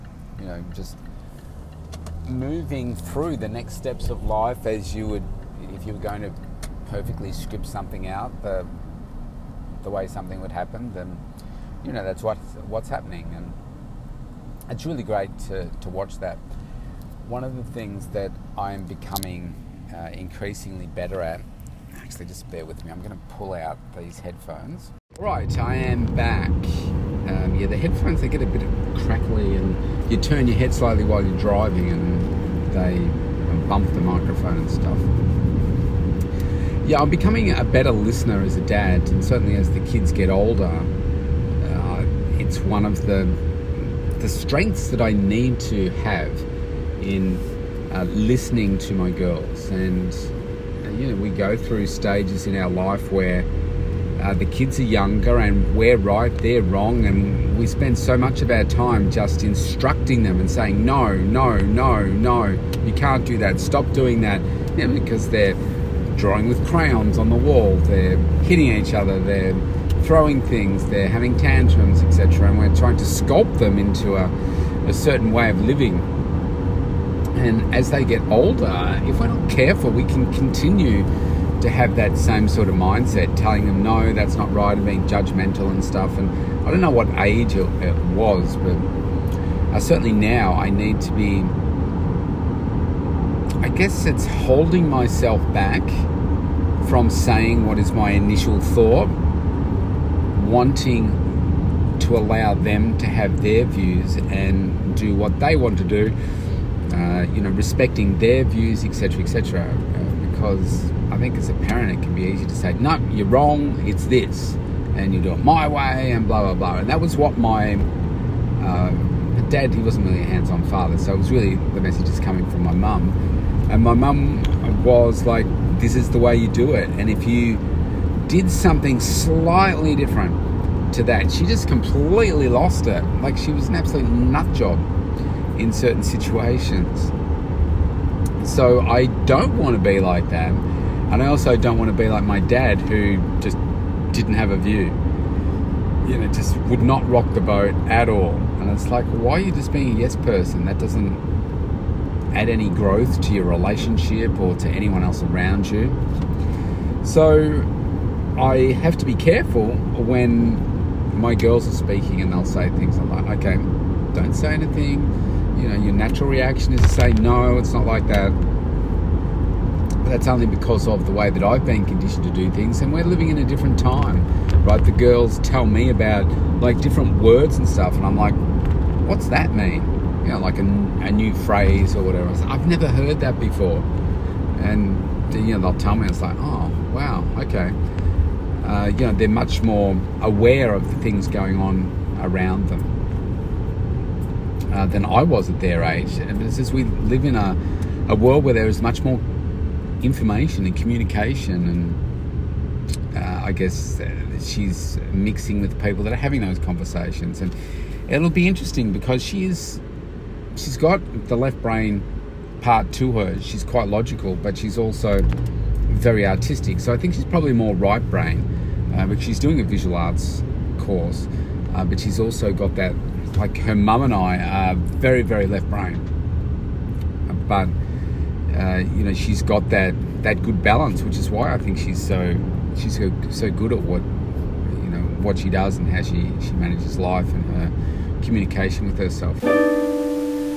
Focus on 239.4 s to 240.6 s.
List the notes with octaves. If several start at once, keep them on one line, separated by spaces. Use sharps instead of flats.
B3 D4 D#4 D5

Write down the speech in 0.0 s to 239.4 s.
you know, just moving through the next steps of life as you would if you were going to perfectly script something out. The the way something would happen, then you know that's what what's happening, and it's really great to, to watch that. One of the things that I'm becoming uh, increasingly better at, actually, just bear with me. I'm going to pull out these headphones. Right, I am back. Um, yeah, the headphones they get a bit crackly, and you turn your head slightly while you're driving, and they bump the microphone and stuff yeah, I'm becoming a better listener as a dad, and certainly as the kids get older, uh, it's one of the the strengths that I need to have in uh, listening to my girls. And uh, you know, we go through stages in our life where uh, the kids are younger, and we're right, they're wrong, and we spend so much of our time just instructing them and saying, "No, no, no, no, you can't do that. Stop doing that," know, because they're drawing with crayons on the wall, they're hitting each other, they're throwing things, they're having tantrums, etc. And we're trying to sculpt them into a, a certain way of living. And as they get older, if we're not careful, we can continue to have that same sort of mindset, telling them, no, that's not right, and being judgmental and stuff. And I don't know what age it, it was, but uh, certainly now I need to be I guess it's holding myself back from saying what is my initial thought, wanting to allow them to have their views and do what they want to do, uh, you know, respecting their views, etc., etc. Uh, because I think as a parent, it can be easy to say, no, you're wrong, it's this, and you do it my way, and blah, blah, blah. And that was what my uh, dad, he wasn't really a hands on father, so it was really the messages coming from my mum and my mum was like, this is the way you do it. And if you did something slightly different to that, she just completely lost it. Like she was an absolute nut job in certain situations. So I don't want to be like that. And I also don't want to be like my dad who just didn't have a view. You know, just would not rock the boat at all. And it's like, why are you just being a yes person? That doesn't add any growth to your relationship or to anyone else around you. So I have to be careful when my girls are speaking and they'll say things I'm like, okay, don't say anything. You know, your natural reaction is to say, no, it's not like that. But that's only because of the way that I've been conditioned to do things, and we're living in a different time, right? The girls tell me about like different words and stuff, and I'm like, what's that mean? You know, like a, a new phrase or whatever. Like, I've never heard that before. And, you know, they'll tell me, it's like, oh, wow, okay. Uh, you know, they're much more aware of the things going on around them uh, than I was at their age. And it's just we live in a, a world where there is much more information and communication and uh, I guess uh, she's mixing with people that are having those conversations and it'll be interesting because she is she's got the left brain part to her. She's quite logical, but she's also very artistic. So I think she's probably more right brain, uh, but she's doing a visual arts course. Uh, but she's also got that, like her mum and I are very, very left brain. But uh, you know, she's got that that good balance, which is why I think she's so she's so, so good at what you know what she does and how she she manages life and her communication with herself.